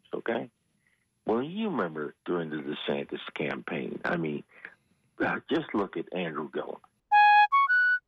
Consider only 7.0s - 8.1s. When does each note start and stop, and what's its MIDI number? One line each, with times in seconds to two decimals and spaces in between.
7.12 7.45 80
7.52 7.68 85
7.68 7.94 90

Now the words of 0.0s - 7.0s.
Okay. Well, you remember during the DeSantis campaign. I mean, uh, just look at Andrew Gillum.